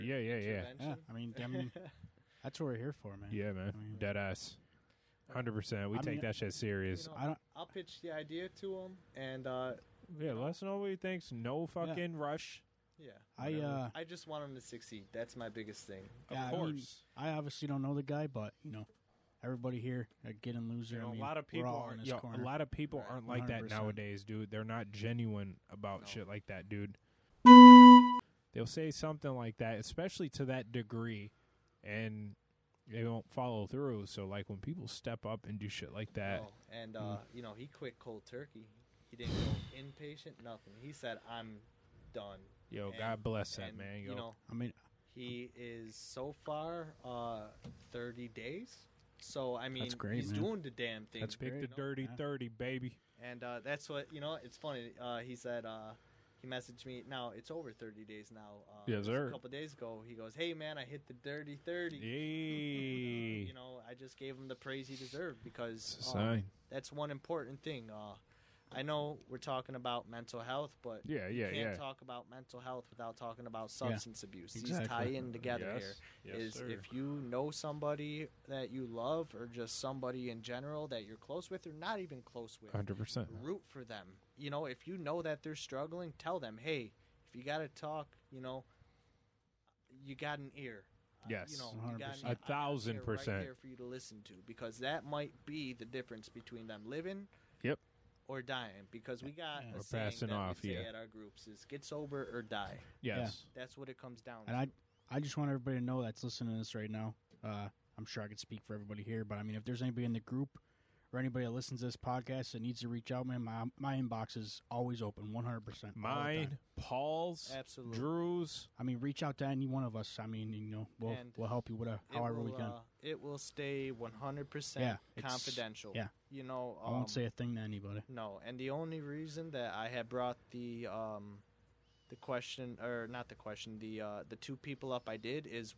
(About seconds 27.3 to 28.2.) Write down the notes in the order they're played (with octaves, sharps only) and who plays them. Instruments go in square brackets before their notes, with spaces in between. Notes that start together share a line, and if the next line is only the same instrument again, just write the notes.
[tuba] B3 [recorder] B5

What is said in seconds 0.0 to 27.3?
Yeah, yeah, yeah. Yeah, intervention. I mean, I mean, that's what we're here for, man. Yeah, man, I mean- dead ass, hundred percent. We I take mean, that shit serious. You know, I don't. I'll pitch the idea to him, and uh, yeah, let us know what he thinks. No fucking rush. Yeah. I Whatever. uh. I just want him to succeed. That's my biggest thing. Of yeah, I mean, course. I obviously don't know the guy, but you know, everybody here at Get and Loser. You know, I mean, a lot of we're people all in aren't. this Yo, a corner. lot of people Right. aren't like that 100%. nowadays, dude. They're not genuine about No. shit like that, dude.